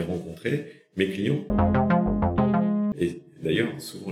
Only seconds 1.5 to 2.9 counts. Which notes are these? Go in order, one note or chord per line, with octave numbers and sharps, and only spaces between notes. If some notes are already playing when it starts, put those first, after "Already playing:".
Already playing: G1 G#3
F2
C3
F3
G1
F2
C3 G#3
F3